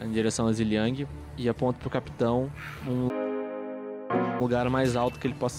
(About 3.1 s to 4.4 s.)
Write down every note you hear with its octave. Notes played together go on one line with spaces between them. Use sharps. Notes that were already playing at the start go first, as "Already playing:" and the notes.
Already playing: G#3 C4 D#4 G#4
A#2 F#3 B3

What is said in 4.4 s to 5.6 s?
lugar mais alto que ele possa